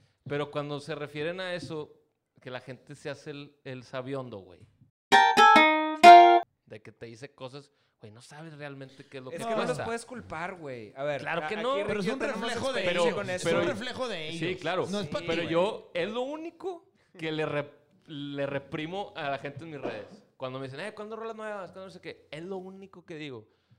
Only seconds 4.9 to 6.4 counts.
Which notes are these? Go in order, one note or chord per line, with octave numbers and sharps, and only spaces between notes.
A#4 G5 A5
A4 G#5
D#4
F4 A#4 F5 G5